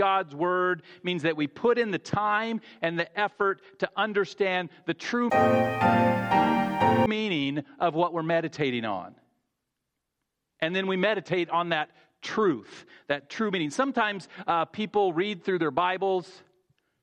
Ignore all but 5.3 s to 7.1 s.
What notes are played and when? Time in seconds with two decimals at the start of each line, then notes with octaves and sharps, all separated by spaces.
5.31 A#2 A3 C4 D#5 G5
5.81 A#2 G3 C4 F5 A5
6.31 D#3 G3 A#3 G5 A#5
6.80 A#2 A3 C4 G5 A#5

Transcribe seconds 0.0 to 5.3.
God's Word means that we put in the time and the effort to understand the true